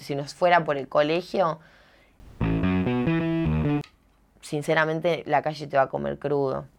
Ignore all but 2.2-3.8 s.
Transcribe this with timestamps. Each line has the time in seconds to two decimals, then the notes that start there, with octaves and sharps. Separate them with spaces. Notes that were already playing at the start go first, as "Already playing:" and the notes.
2.41 A1
2.63 F#2
2.86 B2
3.07 E3
3.20 E3
3.46 D#2
3.65 D3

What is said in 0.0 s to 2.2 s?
Si nos fuera por el colegio,